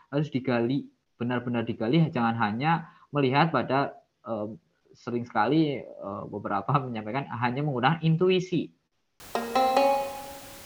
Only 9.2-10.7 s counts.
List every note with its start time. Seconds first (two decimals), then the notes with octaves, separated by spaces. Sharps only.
9.35 A#3
9.55 C4
9.77 C#4